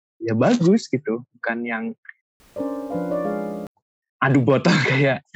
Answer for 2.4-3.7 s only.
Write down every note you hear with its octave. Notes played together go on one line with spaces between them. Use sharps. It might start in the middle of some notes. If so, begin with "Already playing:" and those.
C#4 D4 A#4 C5 D5
F3 D4 B4 F5
D#4 C#5 D5
G#3 G#4 F5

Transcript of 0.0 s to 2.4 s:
ya bagus gitu, bukan yang